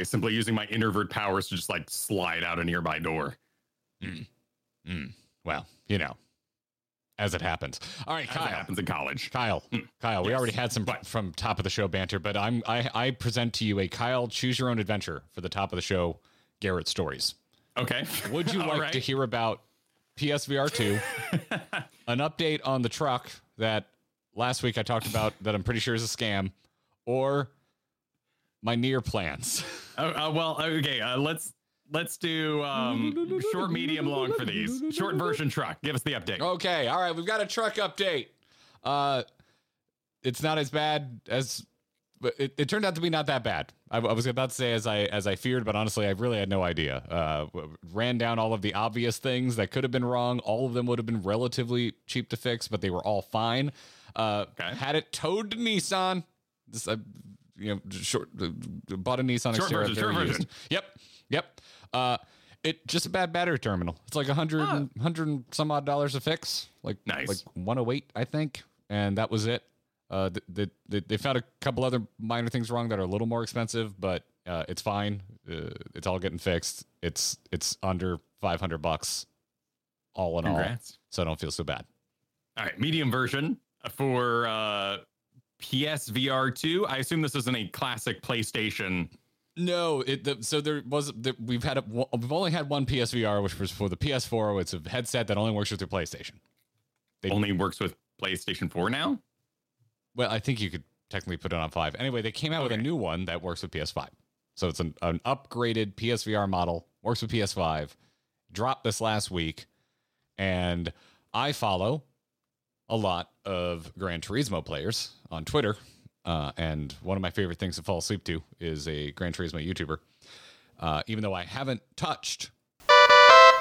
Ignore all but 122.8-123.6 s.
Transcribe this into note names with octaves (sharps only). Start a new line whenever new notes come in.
B4 D5
B4 D5
C5 E5